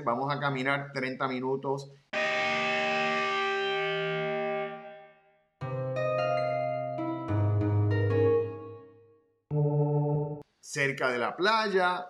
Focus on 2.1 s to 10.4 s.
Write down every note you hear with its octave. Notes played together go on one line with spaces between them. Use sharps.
G4 D#5
C3
D#5
F5
C7
E4
G#2
G#2
A#4
C#4
D3